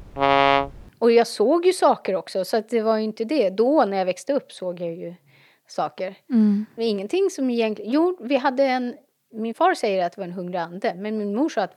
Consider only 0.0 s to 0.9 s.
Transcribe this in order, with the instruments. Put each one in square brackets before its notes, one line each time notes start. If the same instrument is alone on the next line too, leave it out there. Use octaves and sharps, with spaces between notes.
[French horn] C#3